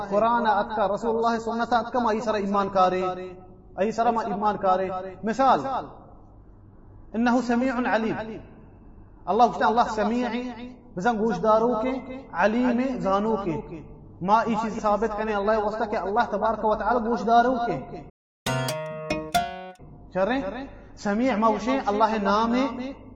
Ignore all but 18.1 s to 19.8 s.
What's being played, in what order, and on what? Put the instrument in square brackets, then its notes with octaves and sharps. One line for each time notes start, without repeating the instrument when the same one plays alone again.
[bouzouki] C3 B3 A#4 [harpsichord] A#5
[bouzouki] D#3
[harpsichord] D#4
[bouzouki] F#3 [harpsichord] F5